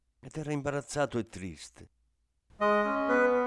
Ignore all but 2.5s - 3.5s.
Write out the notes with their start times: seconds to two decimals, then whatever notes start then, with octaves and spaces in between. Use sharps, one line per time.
2.60 G#3 D#5
2.85 C#4
3.08 B3 B4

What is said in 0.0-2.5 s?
ed era imbarazzato e triste.